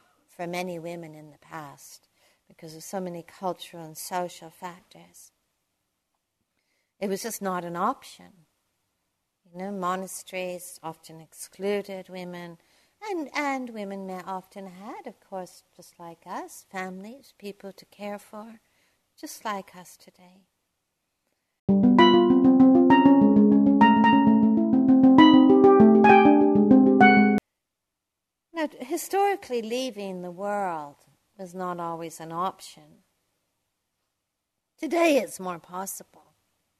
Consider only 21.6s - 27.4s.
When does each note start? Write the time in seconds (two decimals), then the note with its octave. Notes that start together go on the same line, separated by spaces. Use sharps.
21.69 G3
21.83 B3
21.99 F4 B5
22.14 F4
22.30 C4
22.44 C4
22.60 C4
22.75 F4
22.90 C#4 A#5
23.05 C#4
23.21 G#3
23.36 G#3
23.52 C#4
23.66 C#4
23.81 A3 A#5
23.96 A3
24.04 A#5
24.13 C#4
24.27 A3
24.43 A3
24.57 E4
24.73 C4
24.88 C4
25.03 C4
25.18 D#4 B5
25.33 C4
25.50 G4
25.64 G4
25.80 A3
25.95 G4
26.04 G#5
26.09 G4 G5
26.25 D4
26.41 G4
26.55 G#3
26.71 C4
26.86 G4
27.01 G#3 F#5
27.17 G#3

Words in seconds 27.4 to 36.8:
Now, historically, leaving the world was not always an option. Today it's more possible.